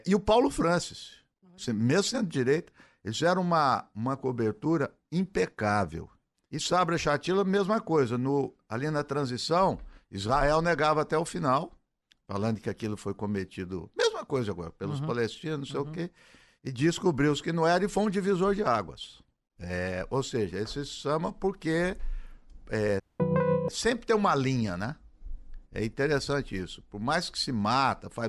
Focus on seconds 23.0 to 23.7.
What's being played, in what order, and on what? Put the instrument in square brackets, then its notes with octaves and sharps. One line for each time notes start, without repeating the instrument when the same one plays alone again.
[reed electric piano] F#2 D#3 F#3 B4
C5
B4